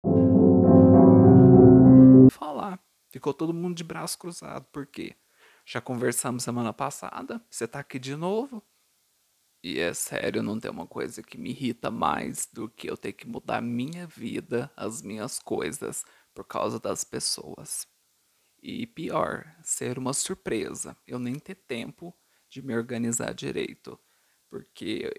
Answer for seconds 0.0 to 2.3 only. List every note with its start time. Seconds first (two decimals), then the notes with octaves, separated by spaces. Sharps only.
0.04 A1 G2 F#3 A3 C4
0.33 A1 G2 F#3 A3 C4
0.63 A1 G2 F#3 C4
0.93 A1 G2 F#3 C4
1.23 D2 C3 F#3
1.53 D2 C3 F#3
1.83 C3 G3 C4 G4
2.13 C3 G3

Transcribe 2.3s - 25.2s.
falar. Ficou todo mundo de braço cruzado. Por quê? Já conversamos semana passada, você tá aqui de novo. E é sério, não tem uma coisa que me irrita mais do que eu ter que mudar minha vida, as minhas coisas, por causa das pessoas. E pior, ser uma surpresa, eu nem ter tempo de me organizar direito, porque